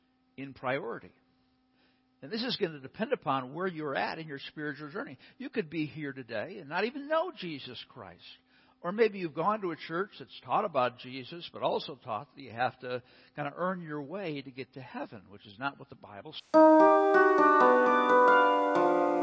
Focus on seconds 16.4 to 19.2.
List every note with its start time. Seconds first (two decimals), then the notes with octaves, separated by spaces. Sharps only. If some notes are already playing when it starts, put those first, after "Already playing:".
16.54 D#4
16.80 G4
17.14 F#4
17.38 D4
17.60 B3
17.86 D6
18.09 B4
18.28 F5
18.75 F3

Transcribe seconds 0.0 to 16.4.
in priority? And this is going to depend upon where you're at in your spiritual journey. You could be here today and not even know Jesus Christ. Or maybe you've gone to a church that's taught about Jesus, but also taught that you have to kind of earn your way to get to heaven, which is not what the Bible